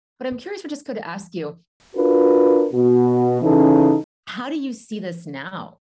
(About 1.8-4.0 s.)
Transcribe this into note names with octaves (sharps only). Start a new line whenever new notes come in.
D4 F4 F#4 A#4 B4
B2 F#4
C#3 E3 C#4 D#4 A4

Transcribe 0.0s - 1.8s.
But I'm curious, just could ask you,